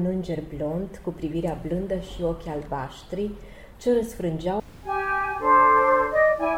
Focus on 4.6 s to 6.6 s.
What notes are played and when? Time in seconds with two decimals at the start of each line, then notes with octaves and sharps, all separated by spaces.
4.85 G4 G#5
5.40 D4 A4 C5
6.11 D5 D#5
6.38 E4 D5 G#5